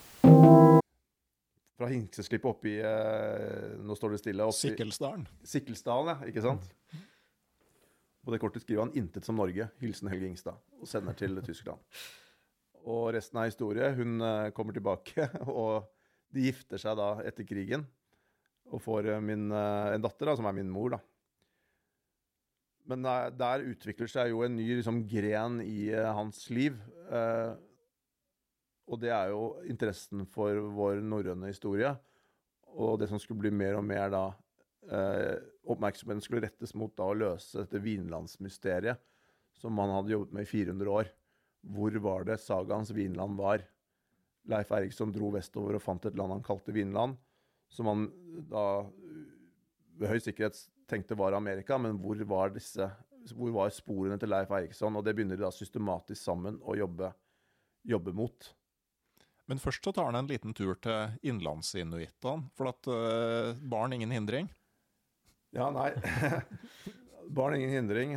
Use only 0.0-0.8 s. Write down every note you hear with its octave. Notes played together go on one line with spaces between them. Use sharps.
D#3 E3 C4
E4